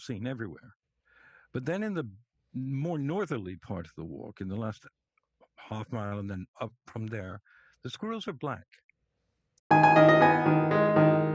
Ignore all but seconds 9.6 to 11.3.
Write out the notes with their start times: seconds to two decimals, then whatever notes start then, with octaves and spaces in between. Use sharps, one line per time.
9.71 D#3 G#5
9.83 G#5
9.96 D#3 D#5
10.09 D#5
10.21 B3 G#5
10.46 D#3
10.71 G#3
10.96 D#3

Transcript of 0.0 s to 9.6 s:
seen everywhere. But then in the more northerly part of the walk, in the last half mile, and then up from there, the squirrels are black,